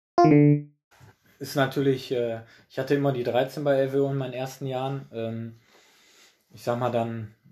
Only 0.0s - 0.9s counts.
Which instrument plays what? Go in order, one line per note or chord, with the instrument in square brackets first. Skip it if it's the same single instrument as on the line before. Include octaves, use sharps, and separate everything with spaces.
[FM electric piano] F4
D#3
D3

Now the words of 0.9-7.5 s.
ist natürlich, äh, ich hatte immer die 13 bei LWO in meinen ersten Jahren. Ähm, ich sag mal, dann,